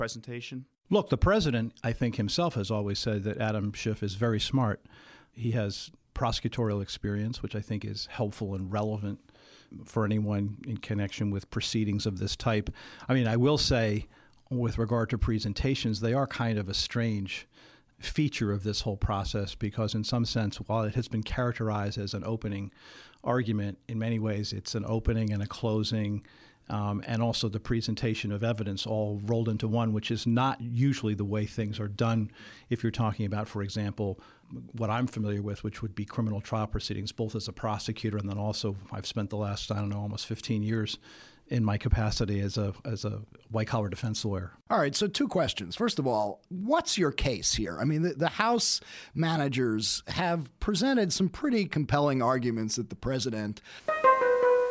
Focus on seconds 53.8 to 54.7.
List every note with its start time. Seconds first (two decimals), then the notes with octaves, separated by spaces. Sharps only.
53.88 D#5
54.04 C5
54.21 B4
54.43 B4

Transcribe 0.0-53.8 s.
presentation? Look, the president, I think himself has always said that Adam Schiff is very smart. He has prosecutorial experience, which I think is helpful and relevant for anyone in connection with proceedings of this type. I mean, I will say with regard to presentations, they are kind of a strange feature of this whole process because, in some sense, while it has been characterized as an opening argument, in many ways it's an opening and a closing. Um, and also the presentation of evidence all rolled into one, which is not usually the way things are done if you're talking about, for example, what I'm familiar with, which would be criminal trial proceedings, both as a prosecutor and then also I've spent the last, I don't know, almost 15 years in my capacity as a as a white collar defense lawyer. All right, so two questions. First of all, what's your case here? I mean, the, the, House managers have presented some pretty compelling arguments that the president